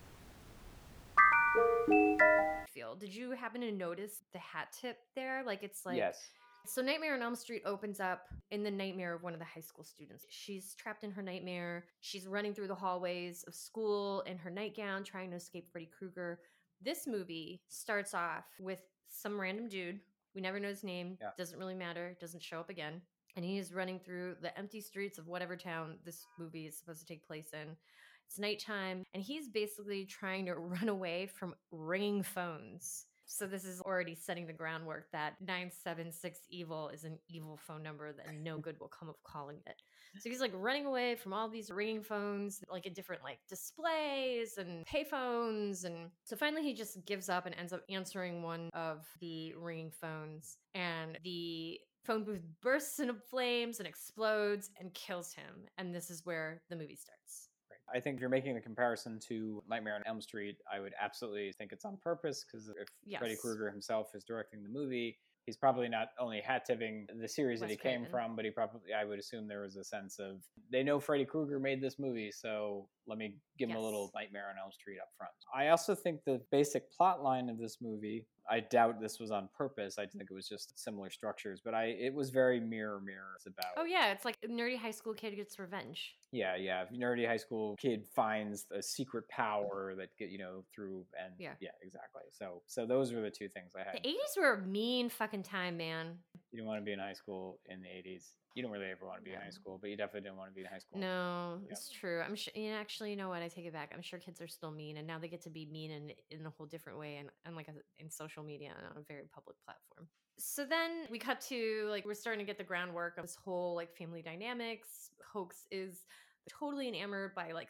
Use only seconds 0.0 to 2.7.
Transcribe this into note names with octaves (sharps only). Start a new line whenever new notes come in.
D6 D#6 G6 A6 B6 C7
A#5 D6 F#6 D7
A4 A#4 F5 D6
D#4 G#4 F#5 E7
D#5 F5 B5 F6 A6 B6
G5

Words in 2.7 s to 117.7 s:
feel. Did you happen to notice the hat tip there? Like it's like yes. So Nightmare on Elm Street opens up in the nightmare of one of the high school students. She's trapped in her nightmare. She's running through the hallways of school in her nightgown trying to escape Freddy Krueger. This movie starts off with some random dude. We never know his name. Yeah. Doesn't really matter. Doesn't show up again. And he is running through the empty streets of whatever town this movie is supposed to take place in. It's nighttime, and he's basically trying to run away from ringing phones. So this is already setting the groundwork that 976 evil is an evil phone number that no good will come of calling it. So he's like running away from all these ringing phones, like in different like displays and payphones. And so finally he just gives up and ends up answering one of the ringing phones. And the phone booth bursts into flames and explodes and kills him. And this is where the movie starts. I think if you're making the comparison to Nightmare on Elm Street, I would absolutely think it's on purpose because if Freddy Krueger himself is directing the movie, he's probably not only hat tipping the series that Wes he came from, but he probably, I would assume there was a sense of they know Freddy Krueger made this movie, so let me give him a little Nightmare on Elm Street up front. I also think the basic plot line of this movie, I doubt this was on purpose. I think it was just similar structures, but I it was very mirror mirror. It's about Oh, yeah. It's like a nerdy high school kid gets revenge. yeah, yeah. If nerdy high school kid finds a secret power that get you know through and Yeah. yeah, exactly. So so those were the two things I had. The 80s were a mean fucking time, man. You didn't want to be in high school in the eighties. You don't really ever want to be in high school, but you definitely didn't want to be in high school. No, Yeah. it's true. I'm sure. You know, actually, you know what? I take it back. I'm sure kids are still mean, and now they get to be mean in in a whole different way, and, and like a, in social media and on a very public platform. So then we cut to like we're starting to get the groundwork of this whole like family dynamics. Hoax is totally enamored by like